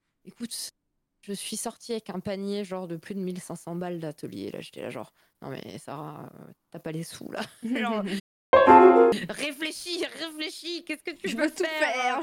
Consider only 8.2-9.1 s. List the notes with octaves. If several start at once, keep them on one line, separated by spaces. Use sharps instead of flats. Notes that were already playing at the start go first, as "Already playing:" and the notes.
C5 C#5
C4 F4 G#4 A5
F#4
A#4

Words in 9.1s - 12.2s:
réfléchis, réfléchis, qu'est-ce que tu je veux faire tout faire?